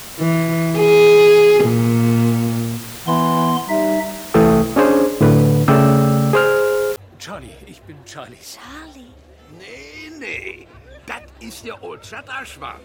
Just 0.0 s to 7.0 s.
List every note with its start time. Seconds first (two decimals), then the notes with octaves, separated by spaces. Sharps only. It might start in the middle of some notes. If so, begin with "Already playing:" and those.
0.20 E3
0.79 G#4
1.65 A#2
3.07 E3 B3 C6
3.69 G3 D#4 E5
4.34 C2 E3 A3 A4 G5 D#6
4.76 C#4 D4 G#4 C5
5.21 A2 D3 B4
5.68 C#3 A3 D5 G5 E6
6.33 G#4 C5 F6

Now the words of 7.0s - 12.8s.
Charlie, ich bin Charlie. Charlie. Nee, nee. Das ist der Old Shatterschwanz.